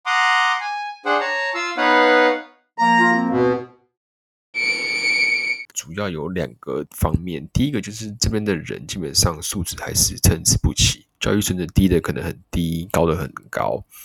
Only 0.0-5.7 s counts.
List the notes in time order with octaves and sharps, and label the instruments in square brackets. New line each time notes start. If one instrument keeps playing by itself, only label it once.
[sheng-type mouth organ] F#5 A#5 C6 D6 D#6
G#5
D4 G#4 C5 F#5 G5
C#5 A5 A#5
F4 F5 E6
B3 D#4 B4 C#5 F5 F#5
[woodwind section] F3 A#3 [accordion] A#5
[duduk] F4
C4
[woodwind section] D2 G#2 [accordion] B2
[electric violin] C#7 D7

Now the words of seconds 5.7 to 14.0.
主要有两个方面，第一个就是这边的人基本上素质还是参差不齐。教育水准低的可能很低，高的很高，